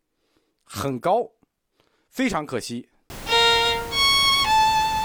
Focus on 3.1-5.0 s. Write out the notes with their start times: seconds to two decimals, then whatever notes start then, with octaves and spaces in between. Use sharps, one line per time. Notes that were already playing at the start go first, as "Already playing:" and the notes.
3.28 A#4 F5
3.93 C#6
4.47 A5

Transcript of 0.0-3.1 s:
很高，非常可惜。